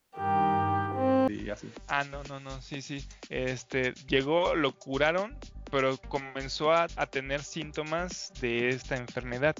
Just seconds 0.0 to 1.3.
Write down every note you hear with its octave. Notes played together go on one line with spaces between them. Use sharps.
G2 D#3 G4
C4